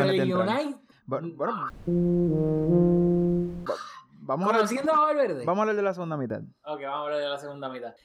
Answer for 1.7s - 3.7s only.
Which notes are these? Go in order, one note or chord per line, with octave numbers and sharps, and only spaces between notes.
F3
D#3
F3